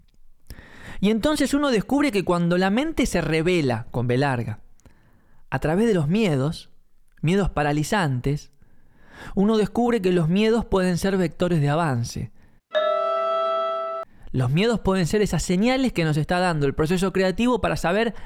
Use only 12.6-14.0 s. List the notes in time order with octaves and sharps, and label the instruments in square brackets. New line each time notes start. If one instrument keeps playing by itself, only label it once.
[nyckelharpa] G4 E5 [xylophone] D#5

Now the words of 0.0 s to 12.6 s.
Y entonces uno descubre que cuando la mente se revela, con B larga, a través de los miedos, miedos paralizantes, uno descubre que los miedos pueden ser vectores de avance.